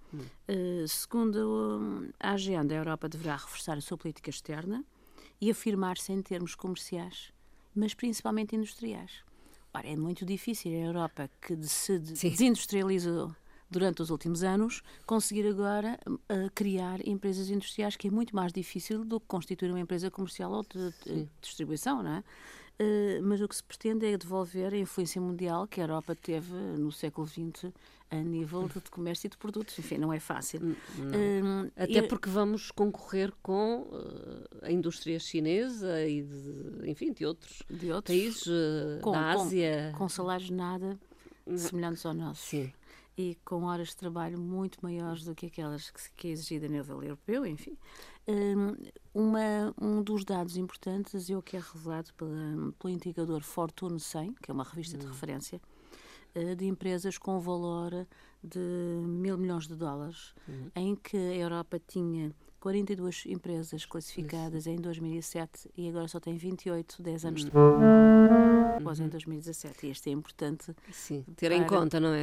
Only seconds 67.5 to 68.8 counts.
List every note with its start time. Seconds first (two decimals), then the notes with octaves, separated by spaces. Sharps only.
67.54 D3
67.73 A3
68.28 A#3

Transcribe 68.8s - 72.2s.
depois, em 2017. E isto é importante Sim, ter para, em conta, não é?